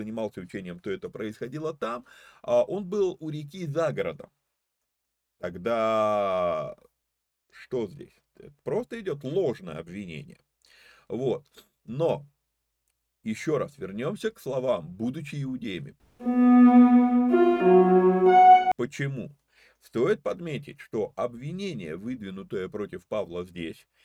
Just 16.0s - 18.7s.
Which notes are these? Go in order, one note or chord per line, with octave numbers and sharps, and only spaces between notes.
B3
F4
F#3
F#5